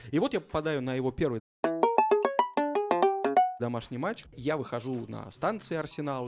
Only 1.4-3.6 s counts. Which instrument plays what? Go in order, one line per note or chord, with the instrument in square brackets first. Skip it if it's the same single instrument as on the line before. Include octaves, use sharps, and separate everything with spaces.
[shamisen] E3
A#4
A5
G#4
C#5
B5
D4
G#4
F3
G4
C#3
F#5